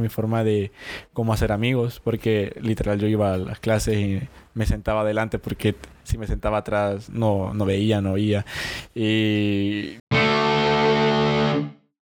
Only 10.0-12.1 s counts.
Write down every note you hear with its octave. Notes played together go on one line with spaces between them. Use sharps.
D3 A3